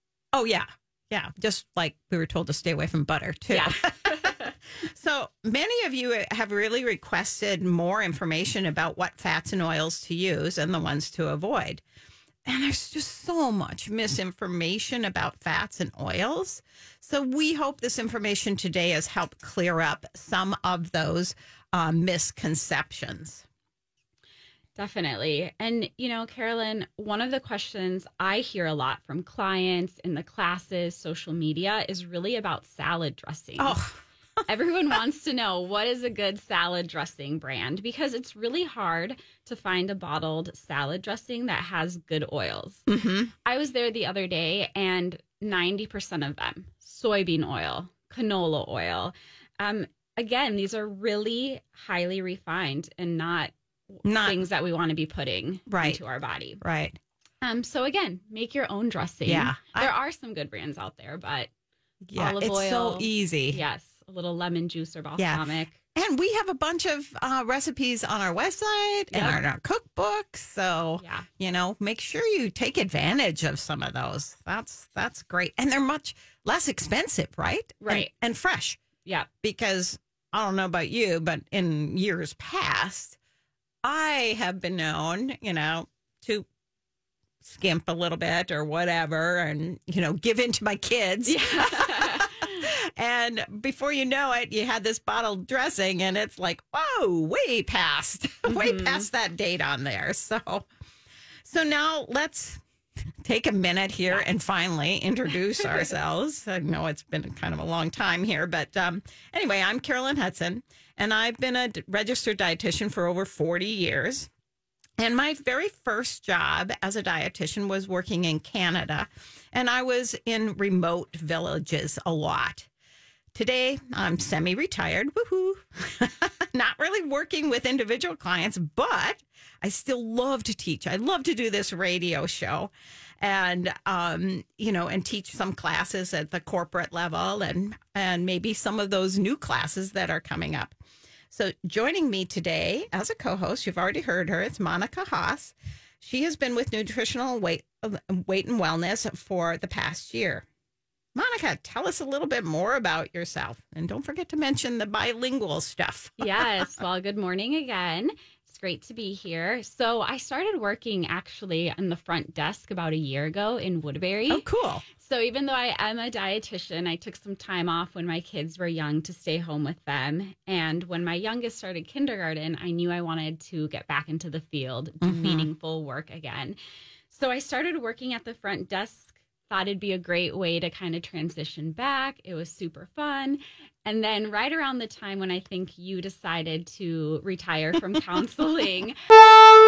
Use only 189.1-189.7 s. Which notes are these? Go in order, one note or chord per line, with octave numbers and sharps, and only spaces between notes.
A4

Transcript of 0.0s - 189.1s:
oh yeah, Yeah, just like we were told to stay away from butter too. Yeah. So many of you have really requested more information about what fats and oils to use and the ones to avoid. And there's just so much misinformation about fats and oils. So we hope this information today has helped clear up some of those uh, misconceptions. Definitely. And, you know, Carolyn, one of the questions I hear a lot from clients in the classes, social media, is really about salad dressing. Oh, Everyone wants to know what is a good salad dressing brand because it's really hard to find a bottled salad dressing that has good oils. mhm. I was there the other day and 90% of them soybean oil, canola oil. Um, again, these are really highly refined and not, not things that we want to be putting Right. into our body. right. Um, so again, make your own dressing. Yeah. there are some good brands out there, but Yeah, Olive it's so easy. yes, a little lemon juice or Yeah. balsamic. And we have a bunch of uh, recipes on our website and Yeah. on our cookbook. So, Yeah. you know, make sure you take advantage of some of those. That's that's great. And they're much less expensive, right? And- Right. And, fresh Yeah. because I don't know about you, but in years past, I have been known, you know, to skimp a little bit or whatever and, you know, give in to my kids. And before you know it, you had this bottled dressing, and it's like, whoa, way past, way mm-hmm. past that date on there. So, so now let's take a minute here and finally introduce ourselves. I know it's been kind of a long time here, but um, anyway, I'm Carolyn Hudson, and I've been a d- registered dietitian for over 40 years. And my very first job as a dietitian was working in Canada, and I was in remote villages a lot. Today, I'm semi retired, woohoo. Not really working with individual clients, but I still love to teach. I love to do this radio show and, um, you know, and teach some classes at the corporate level and, and maybe some of those new classes that are coming up. So joining me today as a co-host, you've already heard her. It's Monica Haas. She has been with Nutritional Weight Weight and Wellness for the past year. Monica, tell us a little bit more about yourself, and don't forget to mention the bilingual stuff. yes. Well, good morning again. It's great to be here. So, I started working actually on the front desk about a year ago in Woodbury. Oh, cool. So, even though I am a dietitian, I took some time off when my kids were young to stay home with them. And when my youngest started kindergarten, I knew I wanted to get back into the field, do mm-hmm. meaningful work again. So, I started working at the front desk. Thought it'd be a great way to kind of transition back. It was super fun. And then, right around the time when I think you decided to retire from counseling,